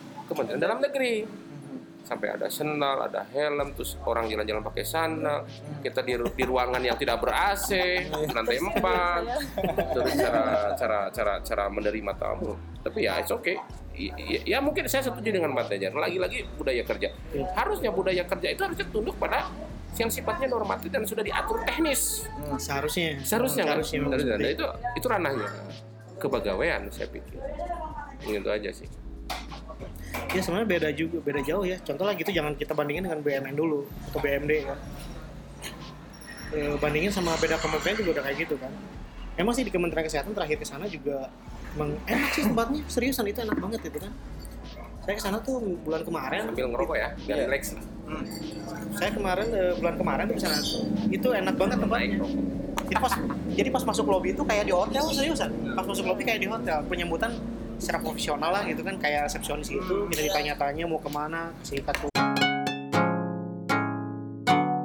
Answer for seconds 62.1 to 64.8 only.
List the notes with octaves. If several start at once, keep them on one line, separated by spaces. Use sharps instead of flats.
C#3 G#3 C#4 G#5
F#5 G#5
A5
A2 F3 G#3 C#4
A2 G#3 C#4
D3 F#3 B3 F#5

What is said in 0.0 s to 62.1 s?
Kementerian Dalam Negeri sampai ada sendal, ada helm, terus orang jalan-jalan pakai sandal, kita di, di ruangan yang tidak ber AC, lantai empat, terus cara cara cara cara menerima tamu. Tapi ya it's okay. Ya mungkin saya setuju dengan Mbak Tejar. Lagi-lagi budaya kerja. Harusnya budaya kerja itu harusnya tunduk pada yang sifatnya normatif dan sudah diatur teknis. Seharusnya. Seharusnya kan? Seharusnya. Harusnya. Nah, itu itu ranahnya kepegawaian saya pikir. Itu aja sih. Ya sebenarnya beda juga, beda jauh ya. Contoh lah gitu jangan kita bandingin dengan BUMN dulu atau BMD kan. E, bandingin sama beda kementerian juga udah kayak gitu kan. Emang sih di Kementerian Kesehatan terakhir ke sana juga emang enak sih tempatnya, seriusan itu enak banget gitu kan. Saya ke sana tuh bulan kemarin, Sambil ngerokok ya, biar Iya. relax. saya kemarin eh, bulan kemarin ke sana itu enak banget tempatnya. Jadi pas jadi pas masuk lobby itu kayak di hotel seriusan. Pas masuk lobby kayak di hotel, penyambutan secara profesional lah gitu kan kayak resepsionis itu kita ditanya-tanya mau ke mana kasih kartu